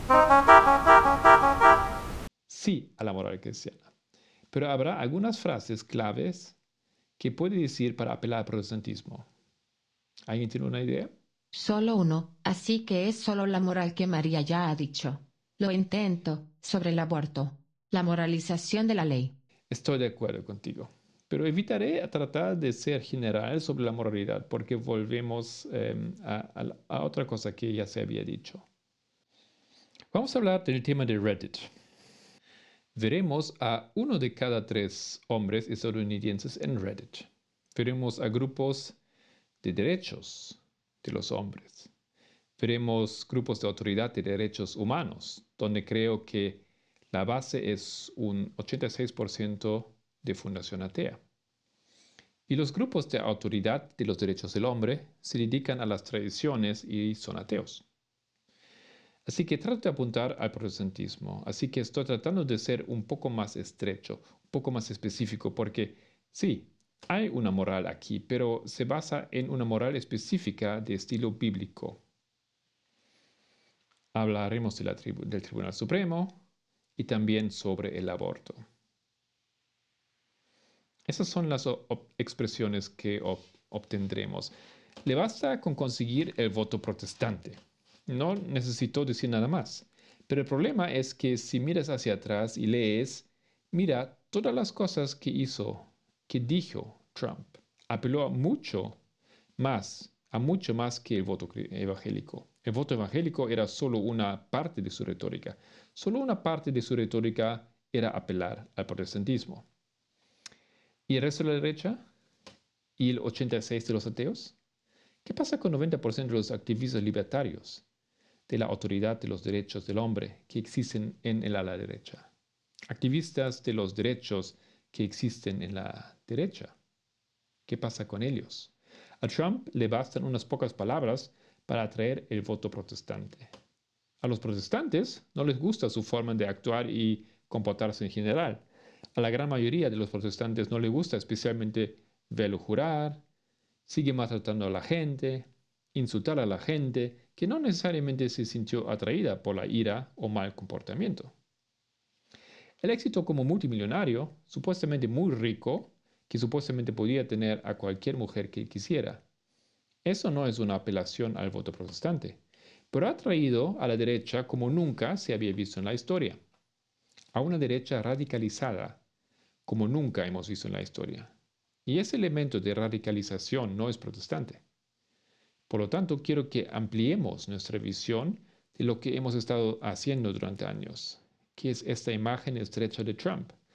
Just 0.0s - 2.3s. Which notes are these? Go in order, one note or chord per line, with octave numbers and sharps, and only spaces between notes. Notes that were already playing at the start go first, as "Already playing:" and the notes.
C4 D#4
C#4
E4 G4 A#4
C#4
E4 G4 A#4
C#4
E4 G4 A#4
C#4
E4 G4 A#4